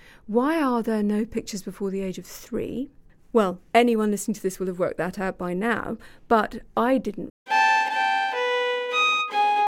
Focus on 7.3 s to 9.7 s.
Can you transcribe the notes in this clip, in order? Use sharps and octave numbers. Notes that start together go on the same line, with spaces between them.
G5 A5
G5 A5
B4
D#6
G#4 G#5